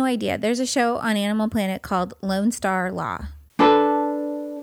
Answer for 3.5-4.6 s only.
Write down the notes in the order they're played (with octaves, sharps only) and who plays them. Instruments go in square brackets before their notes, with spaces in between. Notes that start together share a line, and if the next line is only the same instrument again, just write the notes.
[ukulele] D4 A4 B4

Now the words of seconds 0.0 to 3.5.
idea. There's a show on Animal Planet called Lone Star Law.